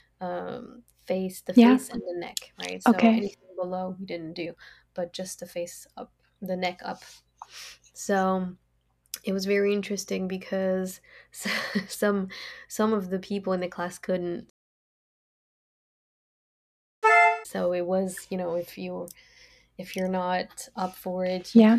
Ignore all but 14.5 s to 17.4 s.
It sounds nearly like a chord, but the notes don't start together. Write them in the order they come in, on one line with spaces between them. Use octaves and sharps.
A4 A5 F5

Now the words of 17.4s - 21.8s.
So it was, you know, if you if you're not up for it, you yeah.